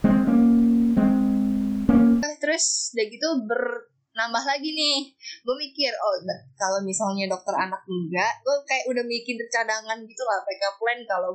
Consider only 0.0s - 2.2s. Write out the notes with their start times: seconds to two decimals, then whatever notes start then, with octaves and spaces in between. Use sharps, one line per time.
0.04 G#3 C4
0.27 A#3 C#4
0.97 G#3 C4
1.89 A#3 C#4